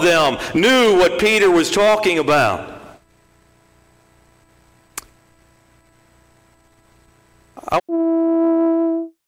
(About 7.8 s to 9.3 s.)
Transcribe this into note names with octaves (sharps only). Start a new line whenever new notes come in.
E4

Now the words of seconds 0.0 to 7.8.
of them knew what Peter was talking about. I